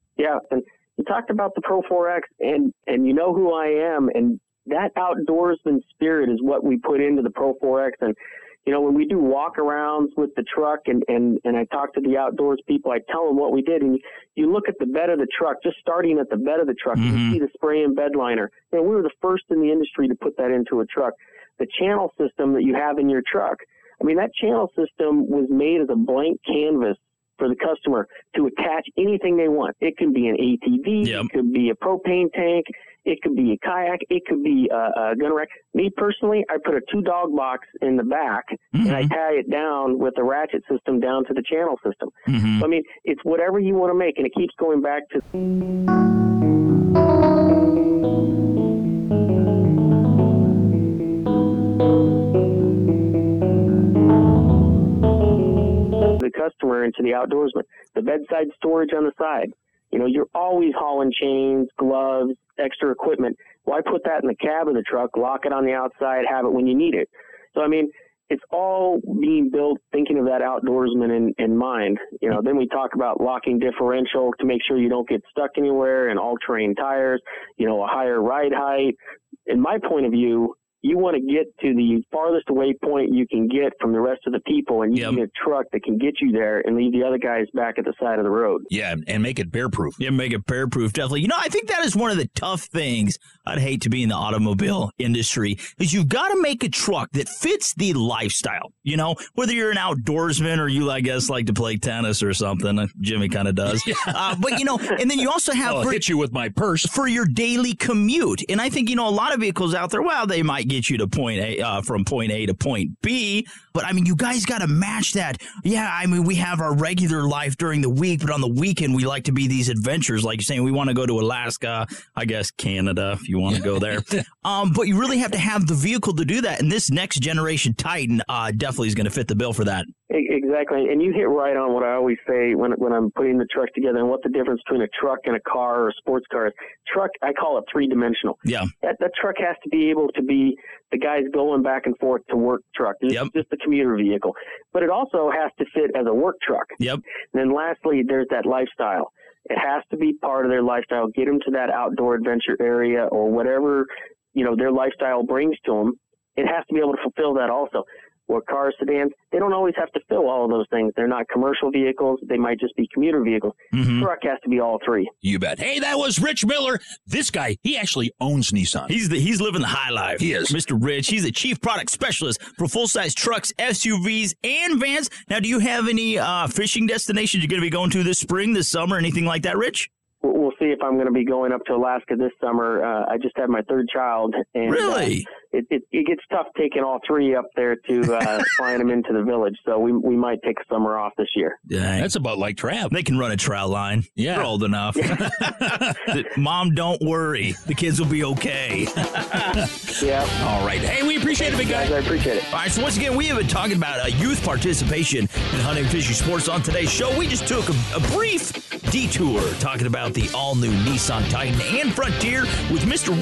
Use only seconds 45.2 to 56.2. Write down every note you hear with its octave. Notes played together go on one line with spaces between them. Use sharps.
F#3
F#3
A2 F#4
A2
D#3
F#2
F#3 E4
D#4
F#2 D#4
D#4
E3
E3
A2 B3
A2
E3 A3
E3
G#2 G#3
F#3
G#2
G#3
D#3
A3
G#2 A3
B3
F#3 A3
G#2
E3
E3
G#2 B3
G#2
D#3 B3
G#2
F#3
G#2
E3
E3
G#2 F#3
G#2
D#3 G#3
A3
E2 A3
B3
F#3 B3
E2
B2 A3
G#3
E2
F#3
F#3 G#3
E2
A3
G#3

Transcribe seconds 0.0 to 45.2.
Yeah, and you talked about the Pro 4X, and and you know who I am, and that outdoorsman spirit is what we put into the Pro 4X. And you know, when we do walk arounds with the truck, and and and I talk to the outdoors people, I tell them what we did, and you, you look at the bed of the truck, just starting at the bed of the truck, and you mm-hmm. see the spray and bed liner. And we were the first in the industry to put that into a truck. The channel system that you have in your truck. I mean, that channel system was made as a blank canvas for the customer to attach anything they want. It can be an ATV, it could be a propane tank, it could be a kayak, it could be a, a gun rack. Me personally, I put a two dog box in the back and I mm-hmm. tie it down with a ratchet system down to the channel system. Mm-hmm. So, I mean, it's whatever you want to make, and it keeps going back to